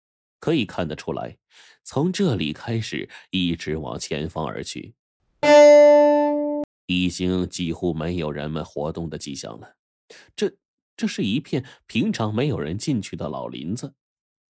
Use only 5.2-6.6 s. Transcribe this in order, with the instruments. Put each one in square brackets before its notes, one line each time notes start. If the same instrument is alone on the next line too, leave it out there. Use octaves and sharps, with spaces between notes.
[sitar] D4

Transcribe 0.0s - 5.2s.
可以看得出来，从这里开始一直往前方而去。